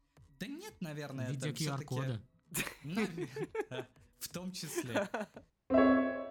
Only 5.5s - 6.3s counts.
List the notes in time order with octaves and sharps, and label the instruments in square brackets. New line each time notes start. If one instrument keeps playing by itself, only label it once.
[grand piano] C4
E5
C#5